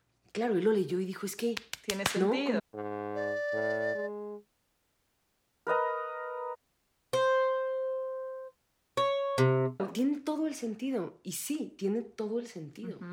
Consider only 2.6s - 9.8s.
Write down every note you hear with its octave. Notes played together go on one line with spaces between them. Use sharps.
G#2
D5
A2
G#3
A#4 B4 D#5 A#5
C5
C#5
C3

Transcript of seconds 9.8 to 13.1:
como tiene todo el sentido. Y sí, tiene todo el sentido.